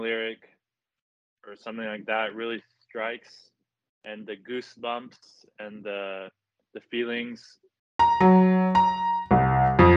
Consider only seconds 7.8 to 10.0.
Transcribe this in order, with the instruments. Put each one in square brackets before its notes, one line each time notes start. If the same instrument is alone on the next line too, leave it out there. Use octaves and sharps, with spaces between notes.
[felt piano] A#5
F#3
A#5
C2
F2